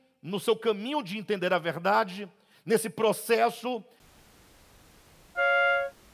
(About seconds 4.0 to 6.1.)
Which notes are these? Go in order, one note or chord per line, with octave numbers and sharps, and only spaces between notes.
C#5 F5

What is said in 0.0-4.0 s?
no seu caminho de entender a verdade, nesse processo,